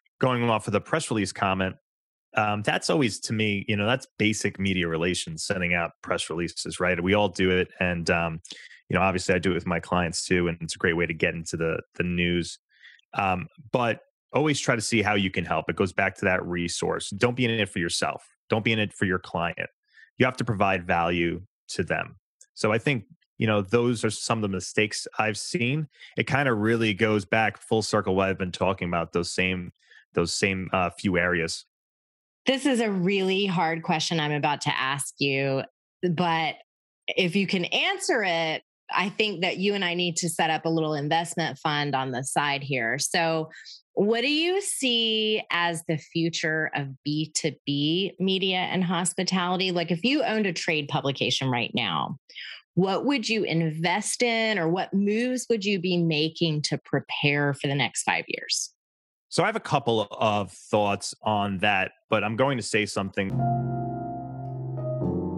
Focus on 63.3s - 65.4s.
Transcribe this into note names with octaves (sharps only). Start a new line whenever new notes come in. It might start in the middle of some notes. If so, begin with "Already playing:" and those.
Already playing: C2 A#2 F3
F5
D#5
F2 D#3 F#3